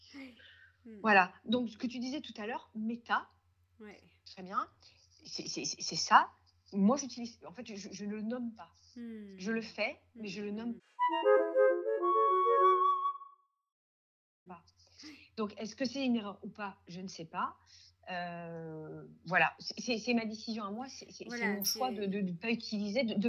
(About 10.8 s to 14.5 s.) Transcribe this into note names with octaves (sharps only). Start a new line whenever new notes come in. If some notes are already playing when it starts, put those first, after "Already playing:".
B5
E4 A#5
G#4 C5
E4
G#4 C5
F4
A4 C#5
F4 C#6
A4 C#5
F#4
A#4 C#5
F#4